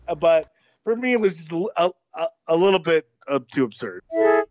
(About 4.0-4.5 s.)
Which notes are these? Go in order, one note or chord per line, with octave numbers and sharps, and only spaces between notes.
E4 G#4 A4 E5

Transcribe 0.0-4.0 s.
but for me, it was just a, a, a little bit uh, too absurd.